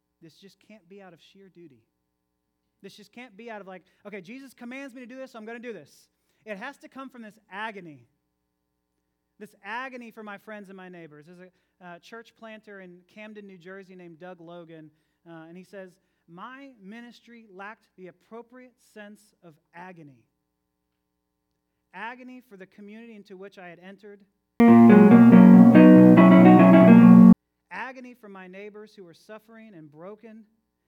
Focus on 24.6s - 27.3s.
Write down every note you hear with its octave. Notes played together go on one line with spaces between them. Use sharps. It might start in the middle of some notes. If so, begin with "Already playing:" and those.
Already playing: A#3
A#2
F#3 G#3
B2 A#3
F#3 A#3 C#4
B2
F#3 B3 D#4
B2
F#3 C#4 E4
C#4 E4
B2
D#4 F#4
F#3 C#4 E4
C#4 E4
B2
A#3
F#3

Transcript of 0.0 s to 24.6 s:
This just can't be out of sheer duty. This just can't be out of like, okay, Jesus commands me to do this, so I'm going to do this. It has to come from this agony. This agony for my friends and my neighbors. There's a uh, church planter in Camden, New Jersey named Doug Logan, uh, and he says, My ministry lacked the appropriate sense of agony. Agony for the community into which I had entered